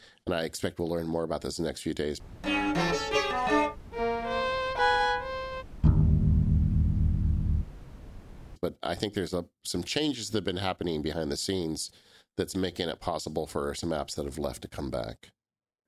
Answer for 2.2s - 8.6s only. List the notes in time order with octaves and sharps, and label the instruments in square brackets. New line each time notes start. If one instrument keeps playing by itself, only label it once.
[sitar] G2 C#4
E3 F#3 A4
C#4 A4
G4 G#4 C#5
B3
G#3 D4
[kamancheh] A#3 A#4
C5
B4 G#5
C5
[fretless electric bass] D1 G1 D#2